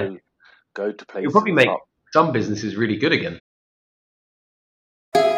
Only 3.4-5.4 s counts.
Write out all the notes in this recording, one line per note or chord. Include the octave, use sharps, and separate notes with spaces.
G#4 E5 F5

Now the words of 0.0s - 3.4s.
Go, go to places. You'll probably make up. some businesses really good again.